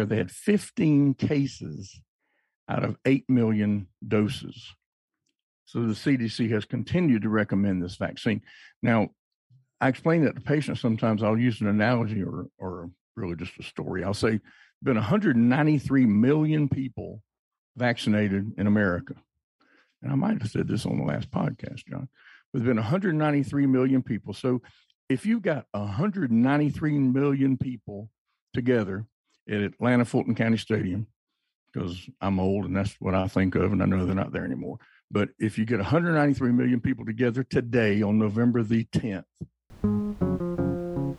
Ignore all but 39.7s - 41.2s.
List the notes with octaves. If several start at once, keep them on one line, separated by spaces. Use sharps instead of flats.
G#2 G#3
F2 C#3 F#3
F3
F#2 C#3 F3
C#3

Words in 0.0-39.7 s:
They had 15 cases out of 8 million doses. So the CDC has continued to recommend this vaccine. Now, I explain that to patients sometimes. I'll use an analogy or, or really just a story. I'll say, been 193 million people vaccinated in America. And I might have said this on the last podcast, John, but there's been 193 million people. So if you've got 193 million people together at Atlanta Fulton County Stadium, because I'm old and that's what I think of, and I know they're not there anymore. But if you get 193 million people together today on November the 10th,